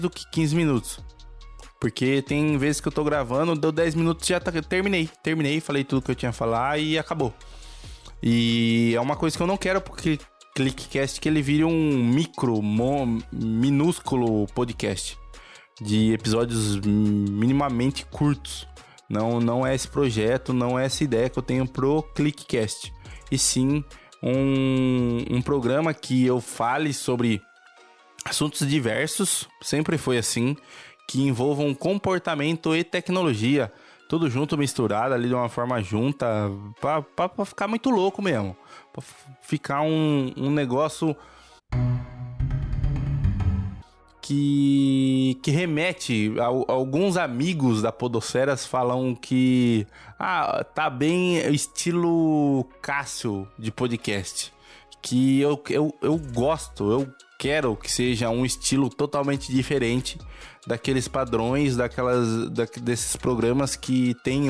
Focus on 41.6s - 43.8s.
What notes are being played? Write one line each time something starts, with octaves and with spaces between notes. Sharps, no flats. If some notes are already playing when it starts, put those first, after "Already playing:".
B2
C3
B2
A2
D3
D3
C3
A2
G2
F2